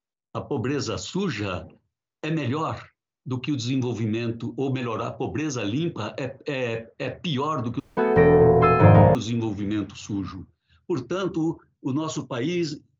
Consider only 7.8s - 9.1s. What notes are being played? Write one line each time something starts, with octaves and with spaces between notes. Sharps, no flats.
A3 B3 F#4 G#4 A4
E1 A4 A#6 D7
A#2
G#5 C6 E6 A6 D#7
F1 G#2 D#3 G#4 C5 D5
B1 G#3 A#4 A5